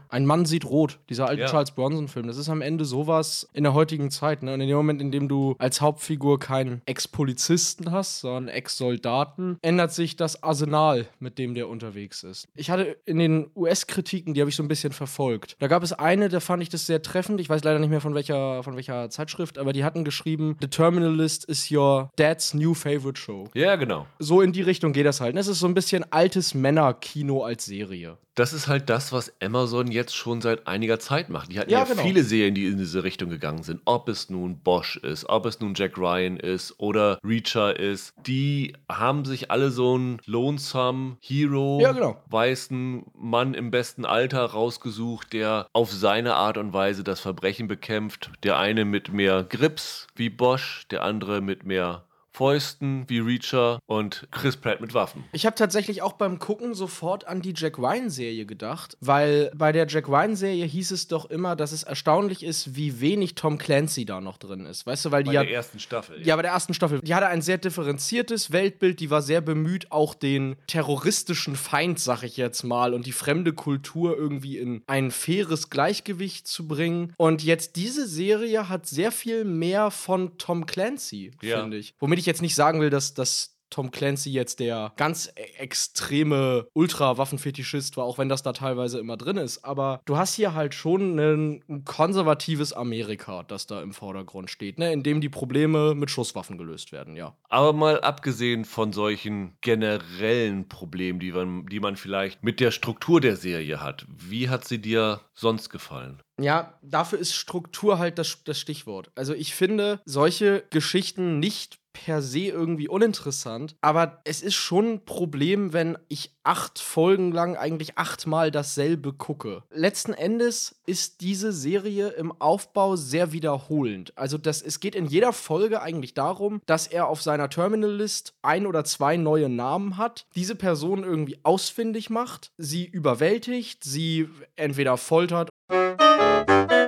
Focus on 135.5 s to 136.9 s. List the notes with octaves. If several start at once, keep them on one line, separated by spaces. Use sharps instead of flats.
F#3
D4 D#4 D#5
D2 A2 D4 G#4 E5
G2
B3 C#4 E4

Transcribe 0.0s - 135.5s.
Ein Mann sieht rot, dieser alte ja. Charles Bronson-Film. Das ist am Ende sowas in der heutigen Zeit. Ne? Und in dem Moment, in dem du als Hauptfigur keinen Ex-Polizisten hast, sondern Ex-Soldaten, ändert sich das Arsenal, mit dem der unterwegs ist. Ich hatte in den US-Kritiken, die habe ich so ein bisschen verfolgt. Da gab es eine, da fand ich das sehr treffend. Ich weiß leider nicht mehr von welcher, von welcher Zeitschrift, aber die hatten geschrieben: The Terminalist is your dad's new favorite show. Ja, genau. So in die Richtung geht das halt. Es ist so ein bisschen altes Männerkino als Serie das ist halt das, was Amazon jetzt schon seit einiger Zeit macht. Die hatten ja, ja genau. viele Serien, die in diese Richtung gegangen sind. Ob es nun Bosch ist, ob es nun Jack Ryan ist oder Reacher ist. Die haben sich alle so einen lonesome Hero, ja, genau. weißen Mann im besten Alter rausgesucht, der auf seine Art und Weise das Verbrechen bekämpft. Der eine mit mehr Grips wie Bosch, der andere mit mehr Fäusten wie Reacher und Chris Pratt mit Waffen. Ich habe tatsächlich auch beim Gucken sofort an die Jack Ryan-Serie gedacht, weil bei der Jack Ryan-Serie hieß es doch immer, dass es erstaunlich ist, wie wenig Tom Clancy da noch drin ist. Weißt du, weil bei die bei der ersten Staffel. Ja. ja, bei der ersten Staffel. Die hatte ein sehr differenziertes Weltbild, die war sehr bemüht, auch den terroristischen Feind, sag ich jetzt mal, und die fremde Kultur irgendwie in ein faires Gleichgewicht zu bringen. Und jetzt diese Serie hat sehr viel mehr von Tom Clancy, ja. finde ich. Womit ich ich jetzt nicht sagen will, dass, dass Tom Clancy jetzt der ganz e-, extreme Ultra-Waffenfetischist war, auch wenn das da teilweise immer drin ist. Aber du hast hier halt schon ein konservatives Amerika, das da im Vordergrund steht, ne? in dem die Probleme mit Schusswaffen gelöst werden, ja. Aber mal abgesehen von solchen generellen Problemen, die man, die man vielleicht mit der Struktur der Serie hat, wie hat sie dir sonst gefallen? Ja, dafür ist Struktur halt das, das Stichwort. Also ich finde solche Geschichten nicht per se irgendwie uninteressant, aber es ist schon ein Problem, wenn ich acht Folgen lang eigentlich achtmal dasselbe gucke. Letzten Endes ist diese Serie im Aufbau sehr wiederholend. Also das, es geht in jeder Folge eigentlich darum, dass er auf seiner Terminal-List ein oder zwei neue Namen hat, diese Person irgendwie ausfindig macht, sie überwältigt, sie entweder foltert